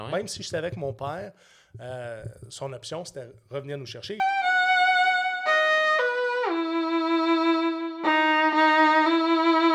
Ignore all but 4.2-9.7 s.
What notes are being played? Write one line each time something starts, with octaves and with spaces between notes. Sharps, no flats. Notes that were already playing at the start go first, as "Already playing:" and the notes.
Already playing: G5
F#5
D#5
B4
E4
D#4
D#4
E4